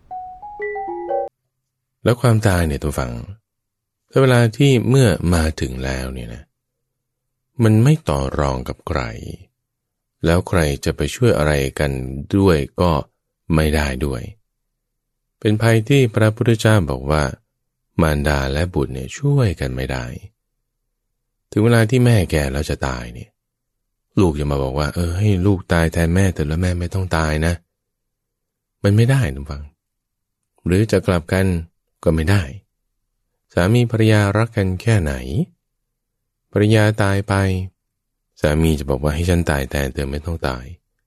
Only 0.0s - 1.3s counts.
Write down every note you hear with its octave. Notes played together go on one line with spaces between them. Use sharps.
F#5
G#5
G#4 B6
G5
F4 G#5
A#4 B4 C#5 D5 G5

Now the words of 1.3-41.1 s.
แล้วความตายเนี่ยตัวฟังเวลาที่เมื่อมาถึงแล้วเนี่ยนะมันไม่ต่อรองกับใครแล้วใครจะไปช่วยอะไรกันด้วยก็ไม่ได้ด้วยเป็นภัยที่พระพุทธเจ้าบอกว่ามารดาและบุตรเนี่ยช่วยกันไม่ได้ถึงเวลาที่แม่แก่แล้วจะตายเนี่ยลูกจะมาบอกว่า เออให้ลูกตายแทนแม่แต่แล้วแม่ไม่ต้องตายนะมันไม่ได้ทุกฟังหรือจะกลับกันก็ไม่ได้สามีภรรยารักกันแค่ไหนรรยาตายไปสามีจะบอกว่าให้ฉันตายแต่เธอไม่ต้องตาย